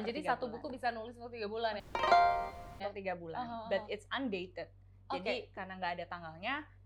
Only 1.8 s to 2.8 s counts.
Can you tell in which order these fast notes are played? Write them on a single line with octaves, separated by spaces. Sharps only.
A#4 C5 D#5 G4 F5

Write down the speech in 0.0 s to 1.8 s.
Per Jadi tiga satu bulan. buku bisa nulis untuk tiga bulan ya.